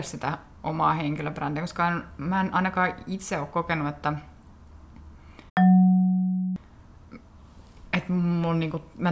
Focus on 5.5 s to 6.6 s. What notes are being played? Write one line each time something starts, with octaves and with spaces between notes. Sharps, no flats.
F#3